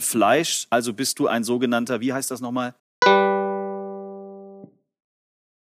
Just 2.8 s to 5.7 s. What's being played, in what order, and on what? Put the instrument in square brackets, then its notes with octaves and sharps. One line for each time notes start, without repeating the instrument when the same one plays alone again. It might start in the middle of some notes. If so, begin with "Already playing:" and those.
[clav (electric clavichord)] G3 B4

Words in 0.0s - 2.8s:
Fleisch. Also bist du ein sogenannter, wie heißt das nochmal?